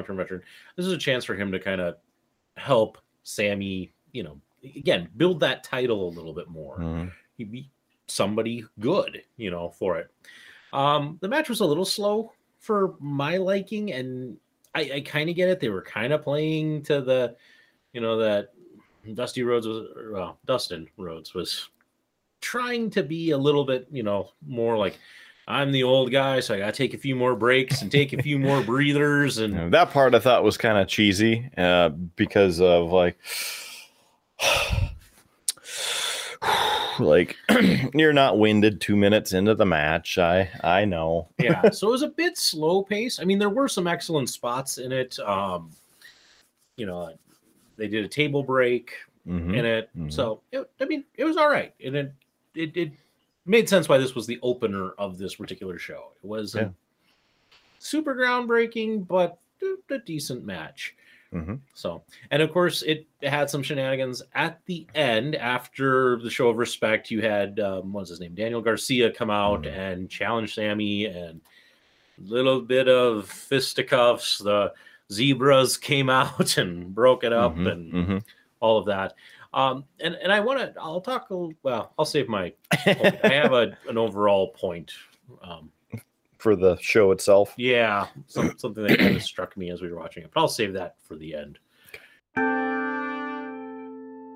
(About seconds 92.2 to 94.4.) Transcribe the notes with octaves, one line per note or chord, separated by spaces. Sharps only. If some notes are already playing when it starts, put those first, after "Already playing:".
C4 D4 A4 G5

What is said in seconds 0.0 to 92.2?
term veteran. This is a chance for him to kind of help Sammy, you know, again build that title a little bit more. He'd be somebody good, you know, for it. Um, the match was a little slow for my liking, and I, I kind of get it. They were kind of playing to the, you know, that Dusty Rhodes was, well, Dustin Rhodes was trying to be a little bit, you know, more like I'm the old guy, so I got to take a few more breaks and take a few more breathers, and that part I thought was kind of cheesy uh, because of like, like you're not winded two minutes into the match. I I know. yeah so it was a bit slow pace i mean there were some excellent spots in it um you know they did a table break Mhm. in it Mhm. so it, i mean it was all right and it, it it made sense why this was the opener of this particular show it was Yeah. super groundbreaking but a decent match Mhm. so, and of course, it had some shenanigans at the end after the show of respect. You had um, what's his name, Daniel Garcia, come out Mhm. and challenge Sammy, and a little bit of fisticuffs. The zebras came out and broke it up, Mhm. and Mhm. all of that. Um, and and I want to, I'll talk. Well, I'll save my. I have a an overall point. Um, for the show itself. yeah, some, something that kind of struck me as we were watching it, but I'll save that for the end.